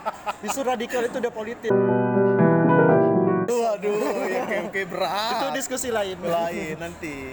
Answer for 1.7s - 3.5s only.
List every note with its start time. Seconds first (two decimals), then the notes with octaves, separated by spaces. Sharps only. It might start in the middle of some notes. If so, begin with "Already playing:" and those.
Already playing: B2 G3 G4 B4
1.88 B2
2.14 G3
2.39 E3
2.64 C#3 B4
2.78 A#4
2.89 A#2 E4 G4
3.14 F#3
3.27 F#4